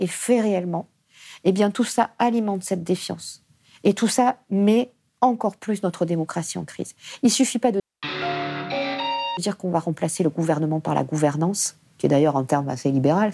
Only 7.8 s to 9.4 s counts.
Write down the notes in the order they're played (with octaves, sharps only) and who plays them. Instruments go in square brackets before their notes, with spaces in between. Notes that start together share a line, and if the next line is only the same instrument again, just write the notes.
[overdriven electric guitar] D3 F#3
[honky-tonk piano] F5
[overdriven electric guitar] D3 G5 [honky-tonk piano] C#4
[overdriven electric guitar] A#5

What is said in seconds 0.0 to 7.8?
et fait réellement, eh bien tout ça alimente cette défiance. Et tout ça met encore plus notre démocratie en crise. Il suffit pas de